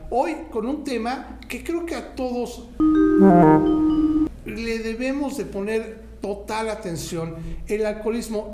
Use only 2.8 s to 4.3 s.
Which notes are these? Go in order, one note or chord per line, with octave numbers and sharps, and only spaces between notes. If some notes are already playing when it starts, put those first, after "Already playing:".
Already playing: D#4
G4
F4
G3
F3
D#3
D#4
D4